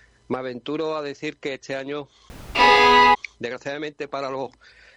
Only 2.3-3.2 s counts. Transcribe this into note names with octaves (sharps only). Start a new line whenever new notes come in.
B3 G#4